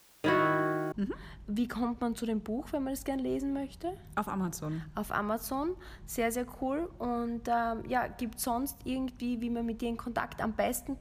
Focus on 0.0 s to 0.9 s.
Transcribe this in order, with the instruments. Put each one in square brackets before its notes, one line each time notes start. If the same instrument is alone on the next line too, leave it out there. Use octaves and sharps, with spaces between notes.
[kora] D#3 E4 F#4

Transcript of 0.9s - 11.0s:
Mhm. Wie kommt man zu dem Buch, wenn man es gerne lesen möchte? Auf Amazon. Auf Amazon. Sehr, sehr cool. Und ähm, ja, gibt es sonst irgendwie, wie man mit dir in Kontakt am besten